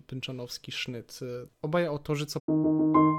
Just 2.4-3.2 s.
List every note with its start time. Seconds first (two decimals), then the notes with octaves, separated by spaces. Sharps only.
2.48 D#3
2.64 D#3
2.79 D#3
2.94 D#3 C6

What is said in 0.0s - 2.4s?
pynczanowski sznyt. Y, obaj autorzy co